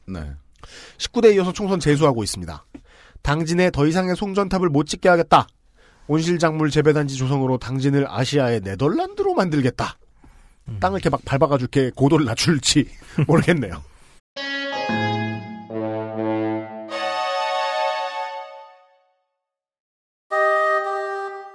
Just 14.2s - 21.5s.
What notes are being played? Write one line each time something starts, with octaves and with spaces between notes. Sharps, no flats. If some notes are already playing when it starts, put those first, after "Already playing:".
C#4
G#4 C5 D#5
B1 A2 G#6
A2
A2
C#5 D#5 F#5 A5
G4 D#5
G4